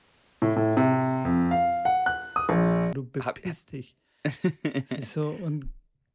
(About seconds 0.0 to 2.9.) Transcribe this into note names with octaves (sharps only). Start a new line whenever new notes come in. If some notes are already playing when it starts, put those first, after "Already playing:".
A2
A2
C3
F2
F5
F#5
F#6
D#6
A#1